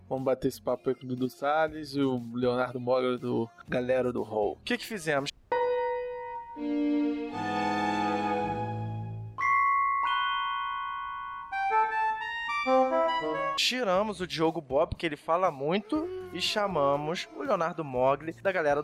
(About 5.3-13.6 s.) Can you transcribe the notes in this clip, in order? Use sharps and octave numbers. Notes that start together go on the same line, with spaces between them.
B4 A#5
A#3 D4
G#2 E3 B3 G#5 A5
A1
C6 C#6 B6 C7
A#5 B5 F#6 D#7 G7
G5
A4
A5
A#5
D6
C4
E4
B5
D#3
C#5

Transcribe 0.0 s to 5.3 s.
Vamos bater esse papo aí com o Dudu Salles e o Leonardo Moga do Galera do Hall. O que, que fizemos?